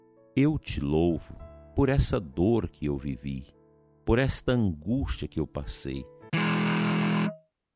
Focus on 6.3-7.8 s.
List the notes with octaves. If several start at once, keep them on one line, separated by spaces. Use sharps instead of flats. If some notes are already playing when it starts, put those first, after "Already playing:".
E3 G#3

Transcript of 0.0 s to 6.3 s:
eu te louvo por essa dor que eu vivi, por esta angústia que eu passei.